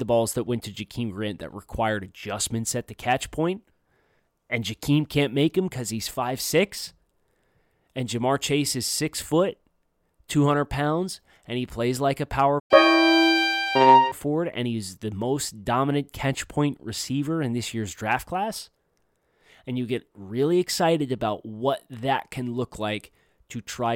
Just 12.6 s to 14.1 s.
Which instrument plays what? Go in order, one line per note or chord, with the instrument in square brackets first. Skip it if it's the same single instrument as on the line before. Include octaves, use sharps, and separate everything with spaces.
[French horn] E4 [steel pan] C#5 D#5 [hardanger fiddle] G5
[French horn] C3 [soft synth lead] A#5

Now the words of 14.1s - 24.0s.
forward, and he's the most dominant catch point receiver in this year's draft class. And you get really excited about what that can look like to try